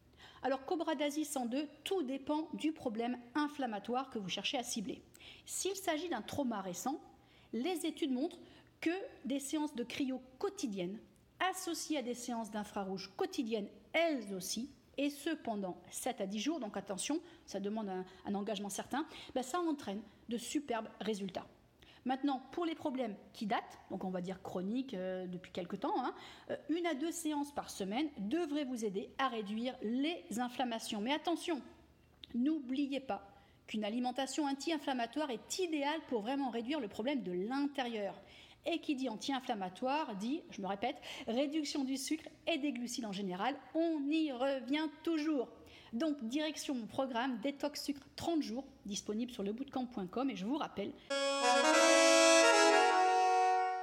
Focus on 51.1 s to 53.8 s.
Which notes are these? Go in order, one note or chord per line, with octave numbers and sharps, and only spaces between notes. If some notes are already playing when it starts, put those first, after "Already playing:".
Already playing: C#4
B3
C#4
D#4
C#4 E4
A#4
E4 G#4
F#4 A#4
F#4 A#4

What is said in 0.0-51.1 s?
Alors, Cobra d'Asie 102, tout dépend du problème inflammatoire que vous cherchez à cibler. S'il s'agit d'un trauma récent, les études montrent que des séances de cryo quotidiennes, associées à des séances d'infrarouge quotidiennes elles aussi, et ce pendant 7 à 10 jours, donc attention, ça demande un, engagement certain, ben ça entraîne de superbes résultats. Maintenant, pour les problèmes qui datent, donc on va dire chroniques euh, depuis quelque temps, hein, euh, une à deux séances par semaine devraient vous aider à réduire les inflammations. Mais attention, n'oubliez pas qu'une alimentation anti-inflammatoire est idéale pour vraiment réduire le problème de l'intérieur. Et qui dit anti-inflammatoire dit, je me répète, réduction du sucre et des glucides en général. On y revient toujours. Donc, direction mon programme Détox Sucre 30 jours, disponible sur lebootcamp.com. Et je vous rappelle